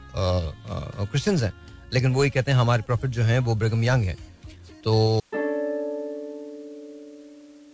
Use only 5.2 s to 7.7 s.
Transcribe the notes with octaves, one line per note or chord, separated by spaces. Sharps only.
C#4 D4 A4